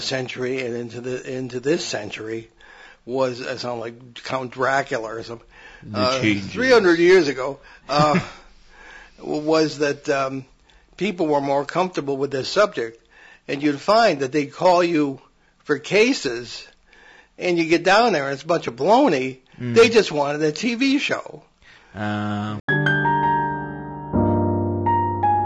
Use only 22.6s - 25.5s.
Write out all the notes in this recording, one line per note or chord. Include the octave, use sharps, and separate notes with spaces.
D3 G3 D4 G#6
G6
A#5
A#5
G2 F3 A#3 D#4
A#5
G#5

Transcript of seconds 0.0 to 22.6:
century and into the into this century was I sound like Count Dracula or something. Uh, 300 years ago uh, was that um, people were more comfortable with this subject, and you'd find that they'd call you for cases, and you get down there and it's a bunch of baloney. Mm. They just wanted a TV show, Uh,